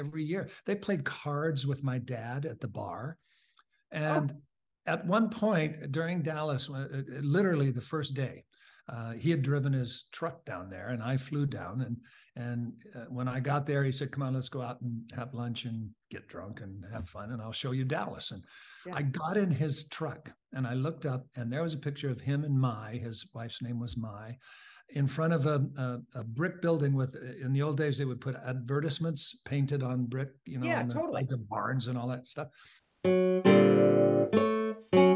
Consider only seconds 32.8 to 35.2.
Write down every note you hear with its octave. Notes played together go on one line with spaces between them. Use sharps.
F#3
A#2 D3 G3 C4
A3 C#5
F#3 C#4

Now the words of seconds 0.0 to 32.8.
every year. They played cards with my dad at the bar, and oh. at one point during Dallas, uh, uh, literally the first day, uh, he had driven his truck down there, and I flew down. And and uh, when I got there, he said, "Come on, let's go out and have lunch and get drunk and have fun, and I'll show you Dallas." And yeah. I got in his truck, and I looked up, and there was a picture of him and Maj. His wife's name was Maj. In front of a, a, a brick building with, in the old days, they would put advertisements painted on brick, you know, yeah, totally. like the barns and all that stuff.